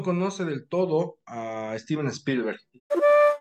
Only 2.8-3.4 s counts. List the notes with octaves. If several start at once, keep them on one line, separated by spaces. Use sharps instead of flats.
D5
F4
D5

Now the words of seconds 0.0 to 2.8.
conoce del todo a Steven Spielberg y